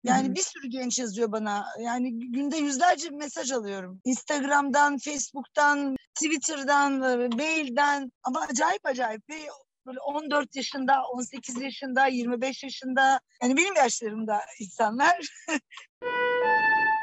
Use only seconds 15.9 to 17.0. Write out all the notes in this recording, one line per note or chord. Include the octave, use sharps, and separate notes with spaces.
B4
A5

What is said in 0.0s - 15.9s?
Yani Hı-hı. bir sürü genç yazıyor bana. Yani günde yüzlerce mesaj alıyorum. Instagram'dan, Facebook'tan, Twitter'dan, e, mailden ama acayip acayip ve böyle 14 yaşında, 18 yaşında, 25 yaşında. Yani benim yaşlarımda insanlar.